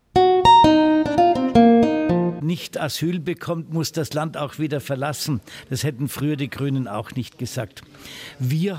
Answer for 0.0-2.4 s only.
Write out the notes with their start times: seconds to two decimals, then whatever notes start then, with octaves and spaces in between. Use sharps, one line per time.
0.16 F#4
0.45 A#5
0.64 D#4
1.06 D4
1.18 F4
1.35 C4
1.55 A#3
1.83 D#4
2.09 F3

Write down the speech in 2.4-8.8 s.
nicht Asyl bekommt, muss das Land auch wieder verlassen. Das hätten früher die Grünen auch nicht gesagt. Wir